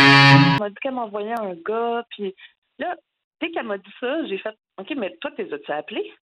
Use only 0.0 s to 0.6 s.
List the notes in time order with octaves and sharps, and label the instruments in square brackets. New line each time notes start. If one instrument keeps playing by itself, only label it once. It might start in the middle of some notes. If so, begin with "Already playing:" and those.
Already playing: [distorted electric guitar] C#3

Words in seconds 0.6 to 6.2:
m'a dit qu'elle m'envoyait un gars. Puis là, dès qu'elle m'a dit ça, j'ai fait OK, mais toi, t'es as-tu appelé?